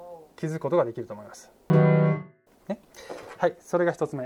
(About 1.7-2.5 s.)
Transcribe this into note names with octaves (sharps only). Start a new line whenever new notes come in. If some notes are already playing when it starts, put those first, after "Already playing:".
Already playing: A2 D#3 F#3 G3 B3 D#4 F#4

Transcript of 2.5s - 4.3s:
ね、はいそれが1つ目。